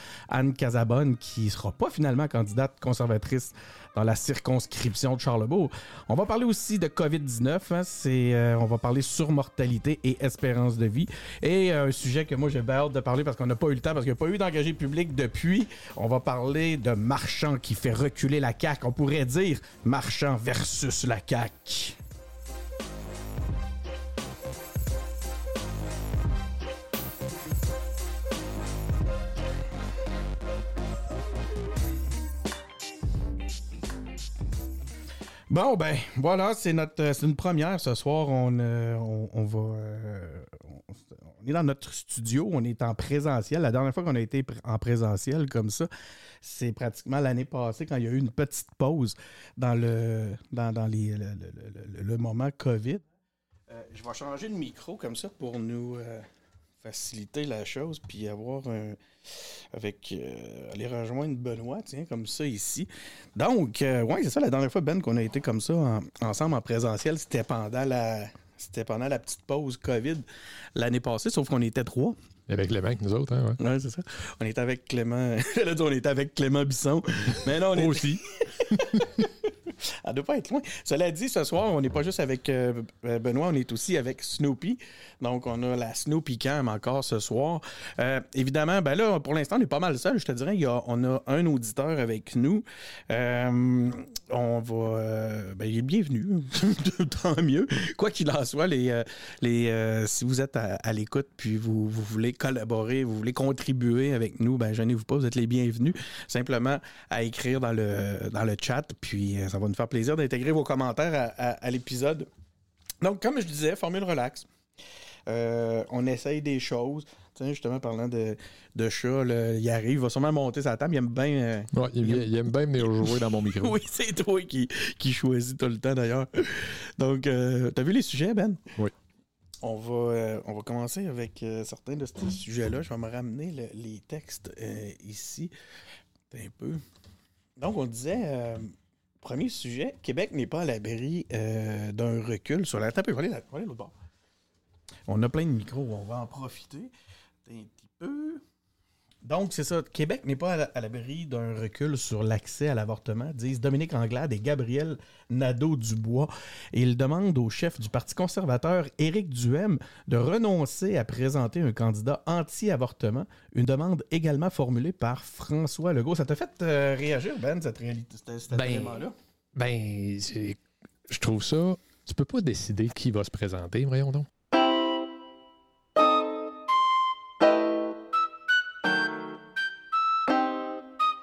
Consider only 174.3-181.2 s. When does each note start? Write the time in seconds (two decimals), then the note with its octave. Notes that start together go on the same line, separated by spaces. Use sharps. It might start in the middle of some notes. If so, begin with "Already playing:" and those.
174.53 C4 E4 G4 B5
175.96 C4 D#4 A4 D#5 D#6
176.68 C6
177.40 A3 E4 G4 B4 D#5
178.13 E6
178.48 F#6
178.84 D#3 F#3 A3 G6
179.56 G6
179.92 E6
180.28 C4 D#4 G4
180.99 D#6